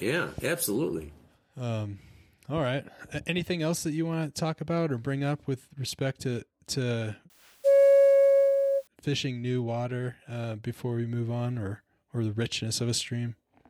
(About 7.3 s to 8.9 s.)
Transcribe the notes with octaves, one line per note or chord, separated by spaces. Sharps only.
C#5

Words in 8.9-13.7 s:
fishing new water uh, before we move on, or or the richness of a stream?